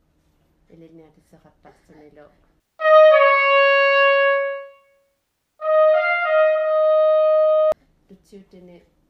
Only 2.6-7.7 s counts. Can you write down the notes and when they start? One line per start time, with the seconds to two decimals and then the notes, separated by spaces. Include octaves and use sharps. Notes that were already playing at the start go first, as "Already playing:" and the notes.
2.79 D#5
3.11 C#5
5.62 D#5
5.93 F5
6.24 D#5
6.55 D#5